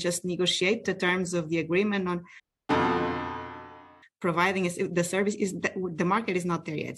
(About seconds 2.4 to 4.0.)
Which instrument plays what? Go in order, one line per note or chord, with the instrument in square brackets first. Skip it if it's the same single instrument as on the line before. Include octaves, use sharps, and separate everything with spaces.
[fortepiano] F2 B2 D3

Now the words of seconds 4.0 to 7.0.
providing the service is the market is not there yet.